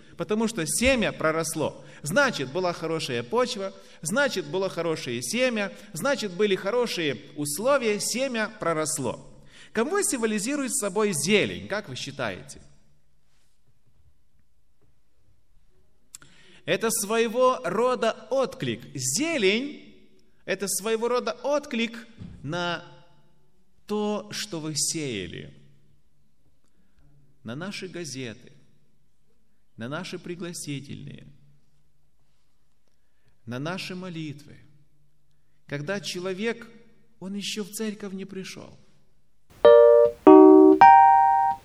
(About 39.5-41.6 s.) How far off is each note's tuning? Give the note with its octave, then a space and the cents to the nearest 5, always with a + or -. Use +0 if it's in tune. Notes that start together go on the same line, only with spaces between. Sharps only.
A#4 +15 D5 +0
D#4 +0 F#4 +45
G5 +0 A#5 +0